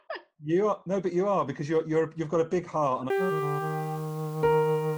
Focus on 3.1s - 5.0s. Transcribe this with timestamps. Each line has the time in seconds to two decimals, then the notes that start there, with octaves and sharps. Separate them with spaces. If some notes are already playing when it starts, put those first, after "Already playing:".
Already playing: G4
3.20 F#3
3.30 D#3
3.40 D3
3.60 D#3
4.43 A#4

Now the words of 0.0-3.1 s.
You are no, but you are because you're you're you've got a big heart, and